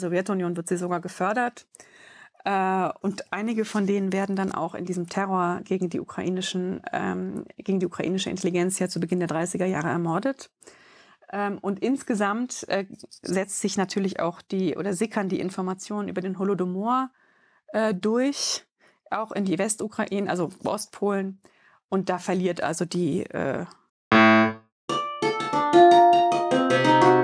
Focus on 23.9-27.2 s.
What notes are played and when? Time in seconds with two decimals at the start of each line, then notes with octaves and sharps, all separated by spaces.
24.12 A2
24.89 D5
25.22 A4
25.40 A5
25.53 D4
25.73 F4
25.91 A#5
26.13 A#5
26.32 D#5
26.51 C4
26.70 C3
26.84 D#4
27.01 F#4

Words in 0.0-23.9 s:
Sowjetunion wird sie sogar gefördert. Äh, und einige von denen werden dann auch in diesem Terror gegen die ukrainischen, ähm, gegen die ukrainische Intelligenz ja zu Beginn der 30er Jahre ermordet. Ähm, und insgesamt äh, setzt sich natürlich auch die oder sickern die Informationen über den Holodomor äh, durch, auch in die Westukraine, also Ostpolen. Und da verliert also die äh,